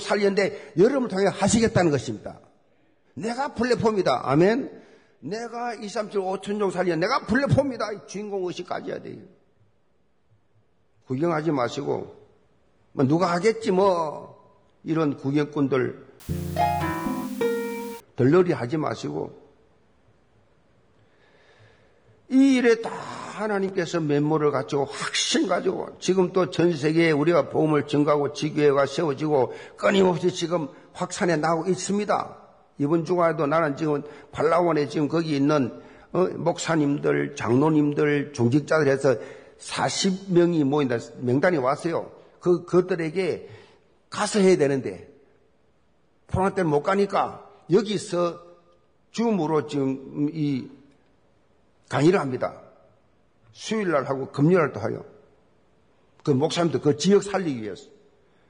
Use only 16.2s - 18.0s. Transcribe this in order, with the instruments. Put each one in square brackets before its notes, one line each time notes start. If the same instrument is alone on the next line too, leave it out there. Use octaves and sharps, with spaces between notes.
[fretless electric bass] F2 D3 F3
[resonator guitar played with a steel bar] D#5 F5 G#5
G#2 E3 F#3
[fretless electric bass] G#3 B3 C4
[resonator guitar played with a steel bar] A#4